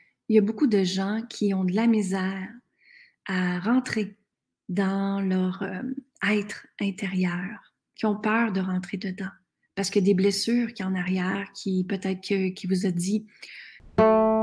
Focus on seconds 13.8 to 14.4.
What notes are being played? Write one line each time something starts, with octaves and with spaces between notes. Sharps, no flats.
A3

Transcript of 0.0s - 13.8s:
il y a beaucoup de gens qui ont de la misère à rentrer dans leur euh, être intérieur, qui ont peur de rentrer dedans. Parce que des blessures qui en arrière, qui peut-être qui vous a dit